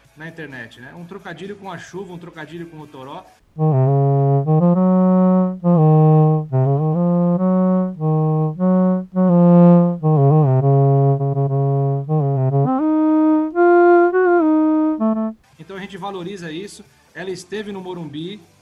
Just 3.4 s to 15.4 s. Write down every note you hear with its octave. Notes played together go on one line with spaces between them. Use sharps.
D#3
C3
C#3
D#3
F3
F#3
F3
D#3
C3
C#3
D#3
F3
F#3
D#3
F#3
F#3
F3
D#3
C#3
D#3
C3
C#3
C#3
C#3
C#3
D#3
C#3
C3
C#3
C4
D#4
F4
F#4
F4
D#4
A3
A3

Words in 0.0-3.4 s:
na internet, né? Um trocadilho com a chuva, um trocadilho com o Toró.